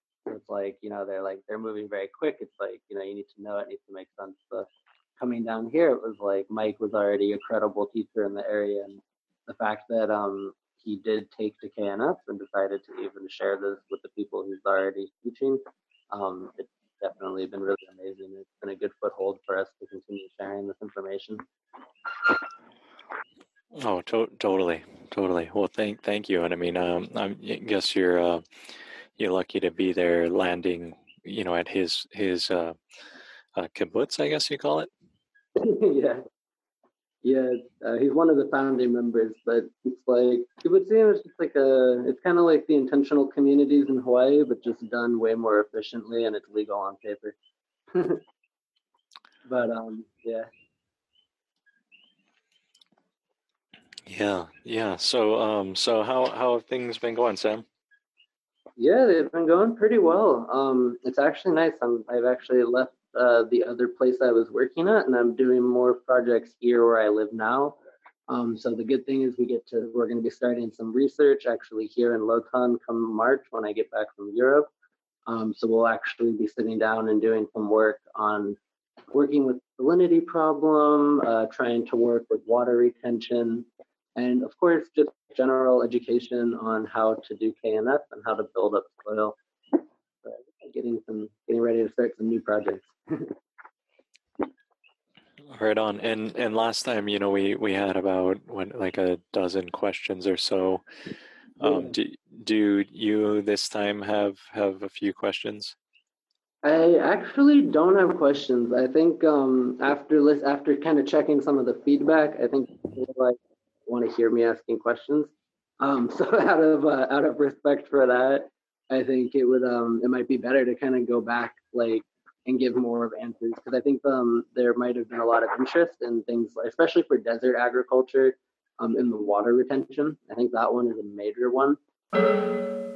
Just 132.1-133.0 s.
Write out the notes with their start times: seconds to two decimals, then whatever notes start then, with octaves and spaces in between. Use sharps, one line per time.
132.13 F#3 G3 A#3 G#4 A4 C#5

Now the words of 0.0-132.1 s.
It's like, you know, they're like, they're moving very quick. It's like, you know, you need to know it, needs to make sense. So, coming down here, it was like Mike was already a credible teacher in the area, and the fact that um he did take to KNF and decided to even share this with the people he's already teaching, um, it definitely been really amazing. It's been a good foothold for us to continue sharing this information. Oh, to- totally, totally. Well, thank thank you. And I mean, um, I guess you're uh, you're lucky to be there, landing, you know, at his his uh, uh, kibbutz, I guess you call it. yeah, yeah. Uh, he's one of the founding members, but it's like kibbutzim is just like a. It's kind of like the intentional communities in Hawaii, but just done way more efficiently, and it's legal on paper. but um, yeah. Yeah, yeah. So, um, so how how have things been going, Sam? Yeah, they've been going pretty well. Um, it's actually nice. I'm I've actually left uh, the other place I was working at, and I'm doing more projects here where I live now. Um, so the good thing is we get to we're going to be starting some research actually here in Lotan come March when I get back from Europe. Um, so we'll actually be sitting down and doing some work on working with salinity problem, uh, trying to work with water retention, and of course, just general education on how to do KNF and how to build up soil. Getting some, getting ready to start some new projects. right on. And and last time, you know, we we had about what like a dozen questions or so. Um, do do you this time have have a few questions? I actually don't have questions. I think um, after list after kind of checking some of the feedback, I think people like want to hear me asking questions. Um, so out of uh, out of respect for that, I think it would um, it might be better to kind of go back like and give more of answers because I think um, there might have been a lot of interest in things, especially for desert agriculture, um, in the water retention. I think that one is a major one.